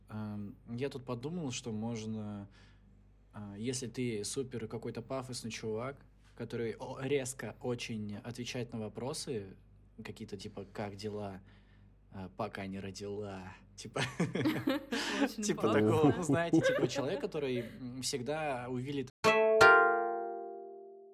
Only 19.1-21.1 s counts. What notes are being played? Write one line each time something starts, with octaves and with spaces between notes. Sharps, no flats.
A3 C#5 E5
F4 G4 A#4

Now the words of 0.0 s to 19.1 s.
Эм, Я тут подумал, что можно, а, если ты супер какой-то пафосный чувак, который резко очень отвечает на вопросы, какие-то типа «как дела?», «пока не родила», типа Типа такого, знаете, типа человек, который всегда увилит